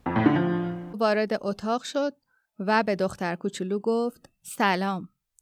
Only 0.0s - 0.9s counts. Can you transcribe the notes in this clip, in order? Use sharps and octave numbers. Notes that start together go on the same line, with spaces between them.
F2
A2
D3
F3